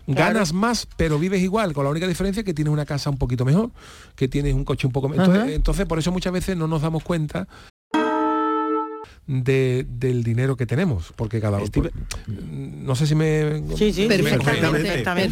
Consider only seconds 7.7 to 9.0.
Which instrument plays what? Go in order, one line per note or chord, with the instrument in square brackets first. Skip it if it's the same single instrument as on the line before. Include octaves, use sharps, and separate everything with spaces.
[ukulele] D#4 [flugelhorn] A4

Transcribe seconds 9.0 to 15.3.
de- del dinero que tenemos, porque cada uno... Estive- no sé si me... Sí, sí, me- Perfectamente, Perfectamente.